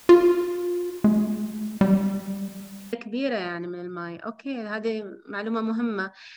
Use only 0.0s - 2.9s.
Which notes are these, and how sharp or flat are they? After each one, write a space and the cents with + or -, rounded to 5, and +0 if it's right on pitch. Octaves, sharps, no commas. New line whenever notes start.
F4 +20
A3 -45
G3 +15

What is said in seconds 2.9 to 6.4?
كبيرة يعني من الماء أوكي هذه معلومة مهمة.